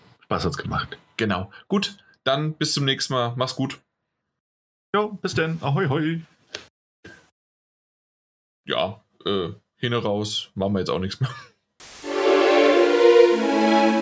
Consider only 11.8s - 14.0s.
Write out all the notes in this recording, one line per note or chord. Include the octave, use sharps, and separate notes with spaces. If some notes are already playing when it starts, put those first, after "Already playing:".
D4 F4 G4 A4 C#5
F4 A#4 B4
A3 C#4 E4 G#5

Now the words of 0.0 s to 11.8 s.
Spaß hat's gemacht. Genau. Gut, dann bis zum nächsten Mal. Mach's gut. Jo, bis denn. Ahoi, hoi. ja, äh, hin raus, machen wir jetzt auch nichts mehr.